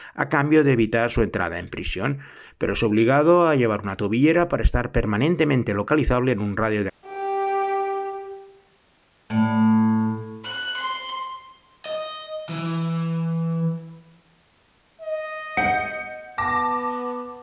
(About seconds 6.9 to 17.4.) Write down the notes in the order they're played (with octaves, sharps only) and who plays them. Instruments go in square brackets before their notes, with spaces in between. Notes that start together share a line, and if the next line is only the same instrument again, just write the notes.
[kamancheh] G4
[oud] A2
[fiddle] F#6
C6
[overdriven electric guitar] D#5
E3
[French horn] D#5
[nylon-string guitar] F#5 [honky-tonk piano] G6 C#7
[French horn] B3 [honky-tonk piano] A5 D6 A#6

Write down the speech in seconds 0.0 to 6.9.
a cambio de evitar su entrada en prisión, pero es obligado a llevar una tobillera para estar permanentemente localizable en un radio de